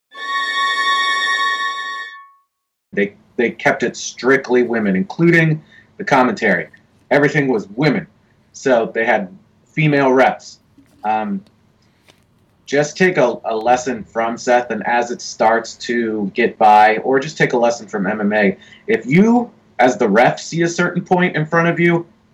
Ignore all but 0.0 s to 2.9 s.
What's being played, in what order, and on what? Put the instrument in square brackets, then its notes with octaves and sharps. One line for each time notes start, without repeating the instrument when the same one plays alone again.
[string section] C#6 A6 A#6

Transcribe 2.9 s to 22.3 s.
They they kept it strictly women, including the commentary. Everything was women. So they had female reps. Um, just take a, a lesson from Seth, and as it starts to get by, or just take a lesson from MMA. If you, as the ref, see a certain point in front of you,